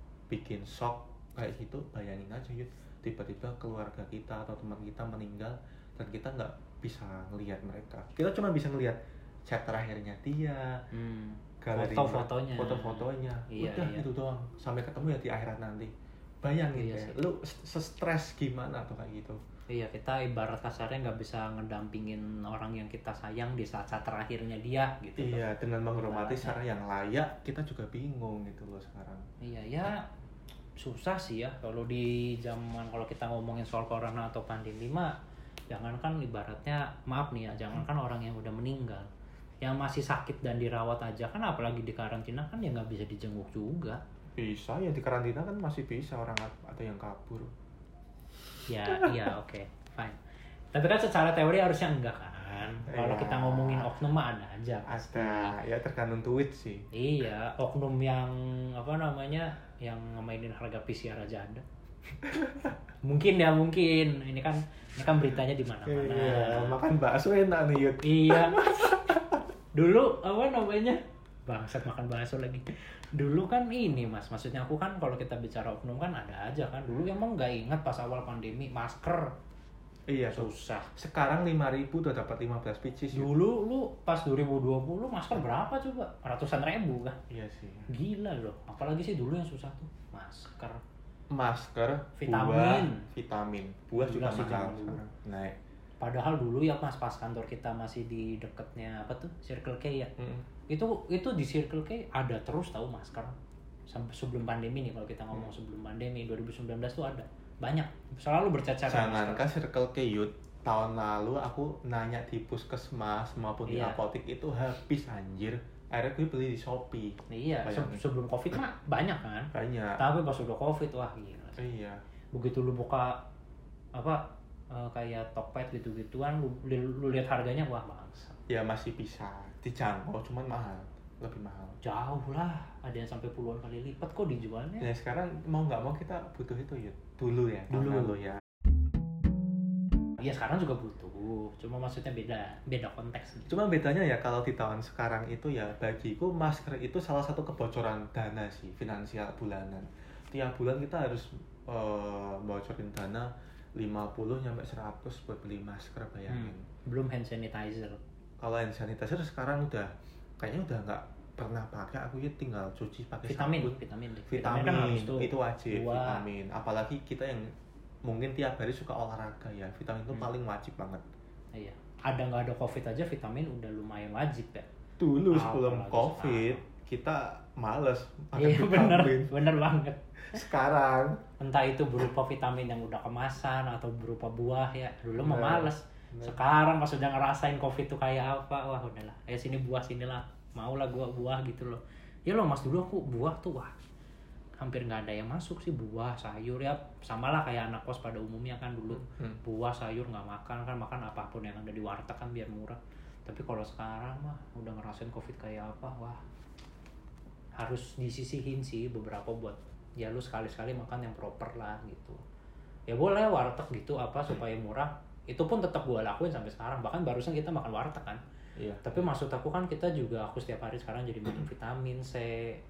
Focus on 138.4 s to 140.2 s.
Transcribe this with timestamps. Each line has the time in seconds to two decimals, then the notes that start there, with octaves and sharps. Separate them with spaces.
138.65 D2 C4
138.94 E3
139.24 E3 F#3
139.92 A3 D4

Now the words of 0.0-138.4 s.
bikin shock kayak gitu bayangin aja yuk tiba-tiba keluarga kita atau teman kita meninggal dan kita nggak bisa ngelihat mereka kita cuma bisa ngelihat chat terakhirnya dia Hmm. Galeri Foto-fotonya. foto-fotonya Iya, udah iya. itu doang sampai ketemu ya di akhirat nanti bayangin Iya deh sih. lu stres gimana tuh kayak gitu Iya kita ibarat kasarnya nggak bisa ngedampingin orang yang kita sayang di saat-saat terakhirnya dia gitu. Iya, dengan menghormati secara yang layak, kita juga bingung gitu loh sekarang. Iya ya susah sih ya kalau di zaman kalau kita ngomongin soal corona atau pandemi mah jangankan ibaratnya maaf nih ya jangankan orang yang udah meninggal yang masih sakit dan dirawat aja kan apalagi di karantina kan ya nggak bisa dijenguk juga Bisa ya di karantina kan masih bisa orang ada yang kabur. ya iya oke fine tapi kan secara teori harusnya enggak kan kalau Iya. kita ngomongin oknum mah ada aja pasti. Ada, ya tergantung tweet sih. Iya, oknum yang apa namanya yang ngemainin harga PCR aja ada. mungkin ya mungkin. Ini kan ini kan beritanya di mana-mana. Iya, makan bakso enak nih Yud. Iya. Dulu apa namanya? Bangsat makan bakso lagi. Dulu kan ini mas, maksudnya aku kan kalau kita bicara oknum kan ada aja kan. Dulu emang nggak ingat pas awal pandemi masker Iya tuh. susah. Sekarang 5000 udah dapat 15 pieces. Yud. Dulu lu pas 2020 masker berapa coba? Ratusan ribu kan? Iya sih. Gila loh, apalagi sih dulu yang susah tuh masker. Masker, Vitamin. buah, vitamin. Buah juga mahal sekarang. Naik. Padahal dulu ya pas pas kantor kita masih di deketnya apa tuh Circle K ya. Mm. Itu itu di Circle K ada terus tahu masker sampai sebelum pandemi nih kalau kita ngomong sebelum pandemi 2019 tuh ada banyak selalu bercacaran Jangankan circle ke youth tahun lalu aku nanya di puskesmas maupun di Iya. apotek itu habis anjir. Akhirnya gue beli di Shopee. iya se- sebelum covid mah banyak kan Banyak. tapi pas udah covid wah gila. Iya. begitu lu buka apa eh, kayak Tokped gitu-gituan lu, lu, lu lihat harganya wah bangsa Ya masih bisa dijangkau, cuman mahal, lebih mahal. jauh lah ada yang sampai puluhan kali lipat kok dijualnya Ya sekarang mau nggak mau kita butuh itu ya. Dulu ya, dulu lalu ya.